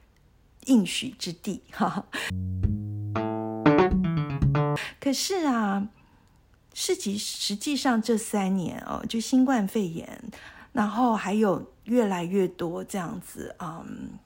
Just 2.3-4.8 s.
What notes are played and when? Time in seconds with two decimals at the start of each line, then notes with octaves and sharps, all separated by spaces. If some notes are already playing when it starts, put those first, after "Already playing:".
Already playing: F#2
2.63 G#2
3.15 A2
3.66 D3
3.78 F#3
3.91 F#3
4.04 E3
4.17 D3
4.29 C#3
4.42 C#3
4.55 D3